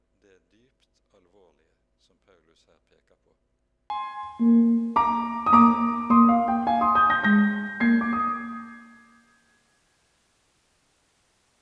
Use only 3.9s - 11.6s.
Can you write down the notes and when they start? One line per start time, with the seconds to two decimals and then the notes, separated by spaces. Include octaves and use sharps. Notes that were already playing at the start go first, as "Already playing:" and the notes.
Already playing: G#5 C6
4.40 A#3
4.96 A#5 D6
5.46 D#6
5.53 A#3 A#5 D6
6.10 A#3 C6 D#6
6.29 F5
6.48 G5
6.67 F5 G#5
6.81 C6 D#6
6.95 D#6 G6
7.10 G6 A#6
7.24 G#3 G6 A#6
7.80 A#3 G#6 C7
8.01 D6
8.13 D#6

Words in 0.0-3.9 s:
det dypt alvorlige som Paulus her peker på.